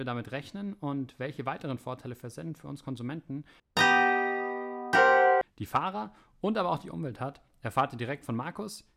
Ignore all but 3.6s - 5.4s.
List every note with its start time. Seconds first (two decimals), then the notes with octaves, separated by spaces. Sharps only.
3.77 B3 G4 D#5 A#5
4.93 G4 A#4 C5 F#5 B5